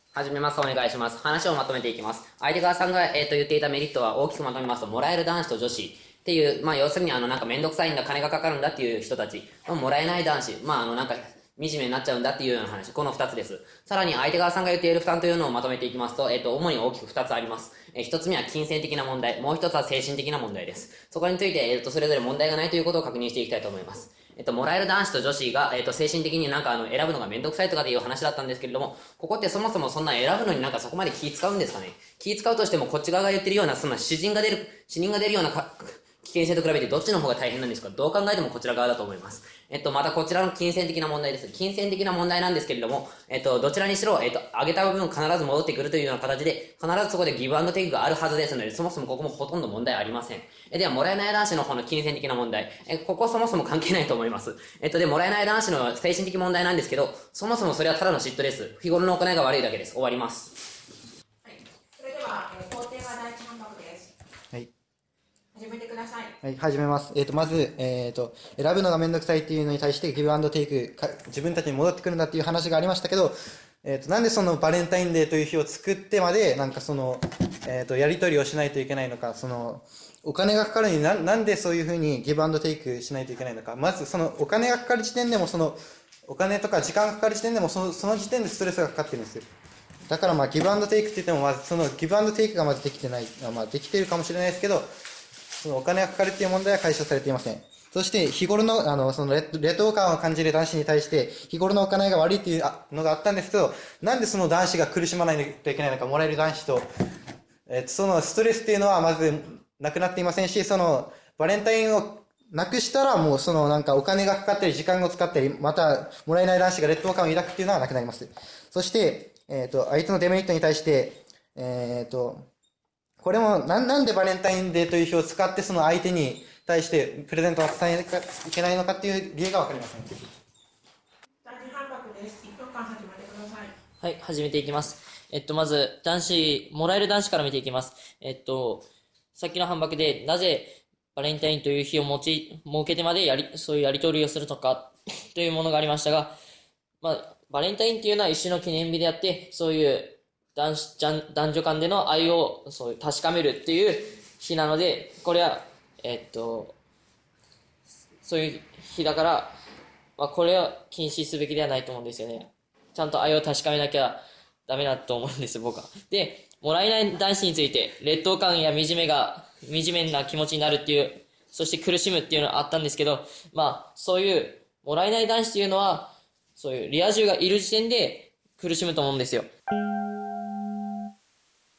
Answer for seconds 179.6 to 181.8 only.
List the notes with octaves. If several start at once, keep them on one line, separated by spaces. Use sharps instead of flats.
G#3 F5 G5